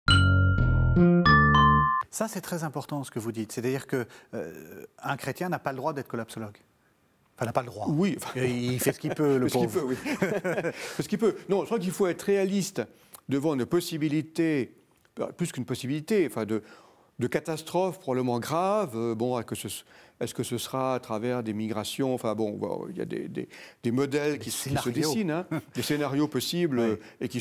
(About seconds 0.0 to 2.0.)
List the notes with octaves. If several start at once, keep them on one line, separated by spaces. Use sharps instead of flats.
F#1 F6 F#7
E1
F3
D2 D6 A6
C6